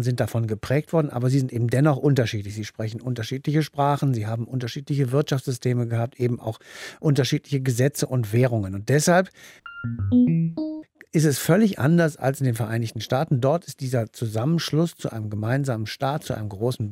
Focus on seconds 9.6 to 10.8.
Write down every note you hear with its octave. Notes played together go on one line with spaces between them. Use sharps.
F6
A#2
G2
B3
E3
D#4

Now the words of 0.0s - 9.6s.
sind davon geprägt worden, aber sie sind eben dennoch unterschiedlich. Sie sprechen unterschiedliche Sprachen, sie haben unterschiedliche Wirtschaftssysteme gehabt, eben auch unterschiedliche Gesetze und Währungen. Und deshalb